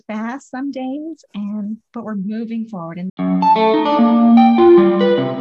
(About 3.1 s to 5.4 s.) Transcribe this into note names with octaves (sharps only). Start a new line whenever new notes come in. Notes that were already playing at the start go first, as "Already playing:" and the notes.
F#2
A5
A3
D#4
D4
A#3
G5
F4
G3
B4
C3